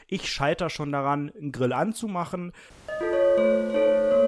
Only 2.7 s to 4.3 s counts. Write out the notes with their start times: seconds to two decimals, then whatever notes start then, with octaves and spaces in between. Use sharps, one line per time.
2.88 D#5
3.01 F4 A4
3.13 C#5
3.37 A3 C5
3.70 C5
3.74 D#4 A4 C#5
4.11 A#3 C#5